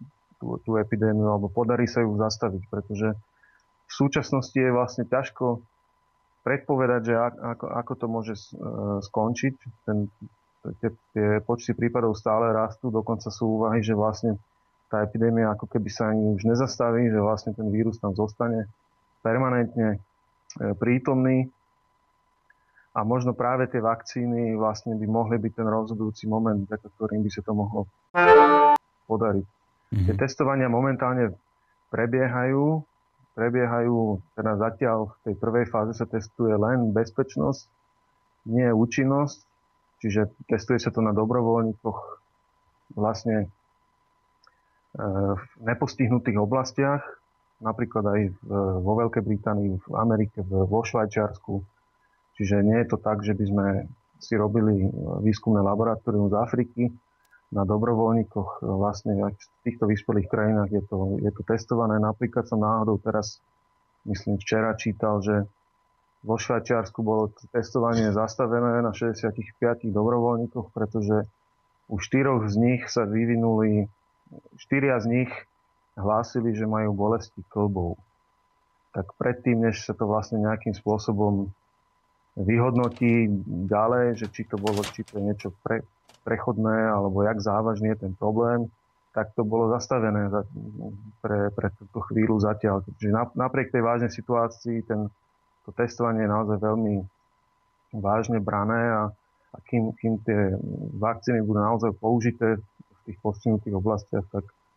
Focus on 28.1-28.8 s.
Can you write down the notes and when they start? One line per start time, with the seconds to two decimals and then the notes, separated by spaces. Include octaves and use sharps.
28.16 F3
28.25 A4
28.34 D4